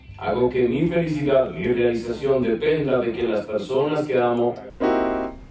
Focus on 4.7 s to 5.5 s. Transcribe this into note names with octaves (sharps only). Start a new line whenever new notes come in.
A#3 C4 D#4 E4 F#4 G4